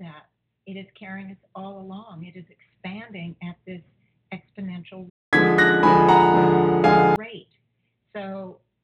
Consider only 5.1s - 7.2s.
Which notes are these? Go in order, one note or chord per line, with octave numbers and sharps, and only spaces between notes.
D3 F3 G#3 G#6 B6
F#6 A#6
D3 F3 G#3 G#5 B5
F#5 A#5
D3 F3 G#3
D3 F3 G#3 F5 G#5